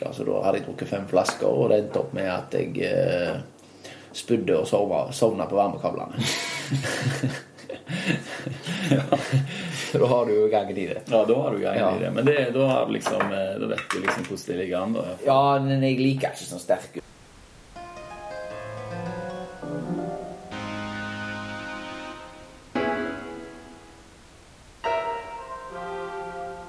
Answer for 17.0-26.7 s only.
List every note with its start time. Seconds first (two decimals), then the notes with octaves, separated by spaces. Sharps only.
17.76 F4
17.96 D#5
18.10 G#5
18.31 C5
18.50 A2
18.77 B3
18.91 F3
19.06 F#3
19.30 F#4
19.62 C#3 E3 B3 D4 G#4 B4
19.84 F3 F#3 F4 F#4
19.97 G4 D5 D#5 F5 F#5
20.52 G#2 F3 C4 D#4 F#6
22.75 B3 C#4 E4 G#4
24.84 A#4 E5 A#5
25.38 C5
25.71 F3 G4 F5
26.18 F3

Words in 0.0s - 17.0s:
Altså, da hadde jeg drukket fem flasker, og det endte opp med at jeg uh, spydde og sovna, sovna på varmekablene. da har du jo gangen i det. Ja, da har du gangen Ja. i det. Men det, da, liksom, eh, da vet du liksom hvordan det ligger an. da. Ja, men jeg liker ikke sånn